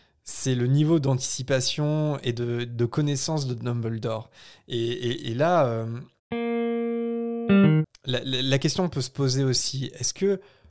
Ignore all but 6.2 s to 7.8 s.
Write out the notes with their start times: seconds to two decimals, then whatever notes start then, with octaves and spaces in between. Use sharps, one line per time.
6.32 A#3
7.49 G3
7.64 D#3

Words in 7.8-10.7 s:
la, la, question peut se poser aussi, est-ce que